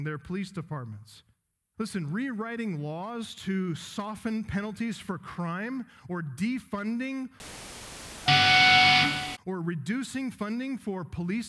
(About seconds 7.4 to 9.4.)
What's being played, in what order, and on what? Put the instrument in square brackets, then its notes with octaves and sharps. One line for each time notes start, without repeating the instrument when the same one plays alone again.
[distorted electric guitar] D3 B3 [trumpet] F#5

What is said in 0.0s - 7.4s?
their police departments. Listen, rewriting laws to soften penalties for crime or defunding